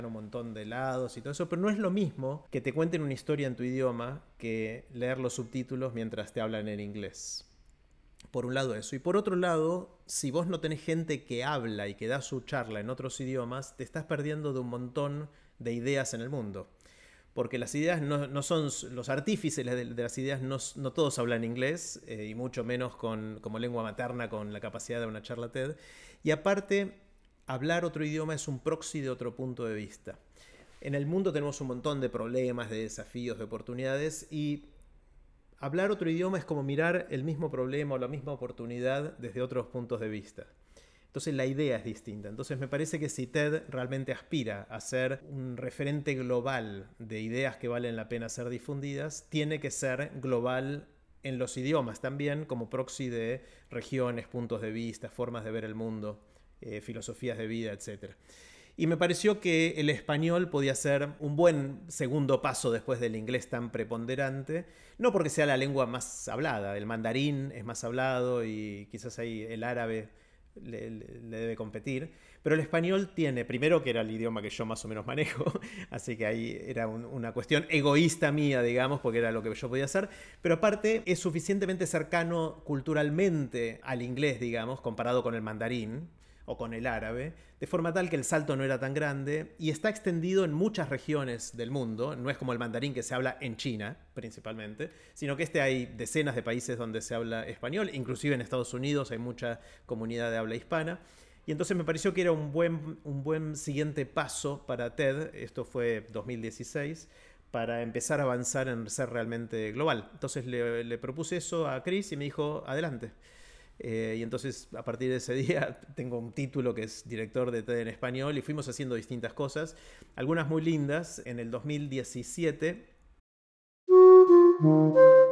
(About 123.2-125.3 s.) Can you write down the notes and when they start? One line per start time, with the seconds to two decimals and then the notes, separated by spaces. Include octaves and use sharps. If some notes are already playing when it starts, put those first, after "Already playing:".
123.89 F#4
124.28 F4
124.60 D#3
124.94 C5